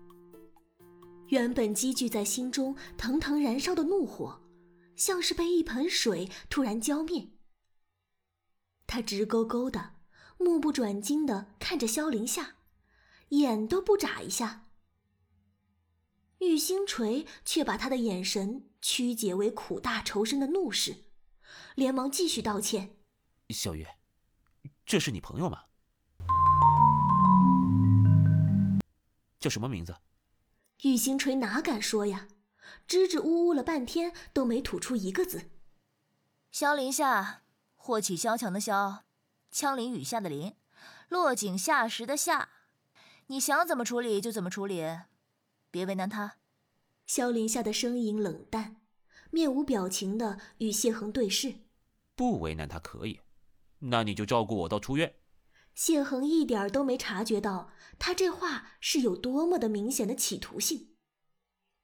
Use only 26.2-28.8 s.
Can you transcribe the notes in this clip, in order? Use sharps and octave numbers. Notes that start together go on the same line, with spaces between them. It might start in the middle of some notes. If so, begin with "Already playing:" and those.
Already playing: F2
C6
D3
C6
D3
A#5
A3 B5
F#3
C6
F#3 B5
C4
G#2
G#2
D#3
D#3
G3